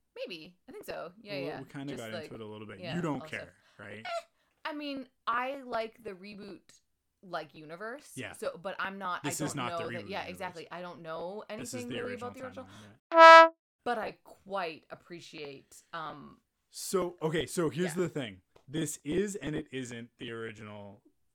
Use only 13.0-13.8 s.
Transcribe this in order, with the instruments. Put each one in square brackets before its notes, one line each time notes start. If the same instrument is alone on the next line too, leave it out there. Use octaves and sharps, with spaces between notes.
[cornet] E4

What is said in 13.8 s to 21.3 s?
but I quite appreciate. Um, So okay, so here's Yeah. the thing. This is and it isn't the original